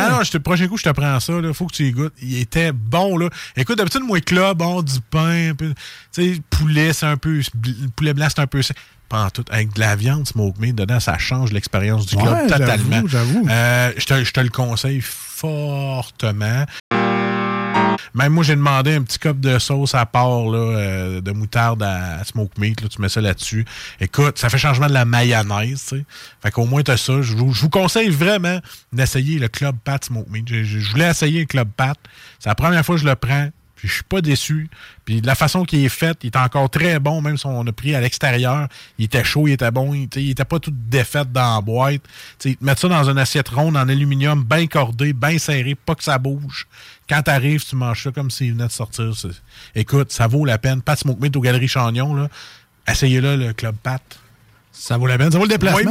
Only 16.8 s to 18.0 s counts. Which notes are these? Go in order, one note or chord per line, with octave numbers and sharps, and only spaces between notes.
A#2 G3
A2 G3 A#5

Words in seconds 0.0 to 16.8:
Non, non, je te- le prochain coup, je te prends ça. Là. Faut que tu y goûtes. Il était bon, là. Écoute, d'habitude, moi, club, bon, du pain, un peu. Tu sais, poulet, c'est un peu. Le poulet blanc, c'est un peu. Pas en tout. Avec de la viande smoke meat dedans, ça change l'expérience du club Ouais, totalement. j'avoue. Euh, je, te, je te le conseille fortement.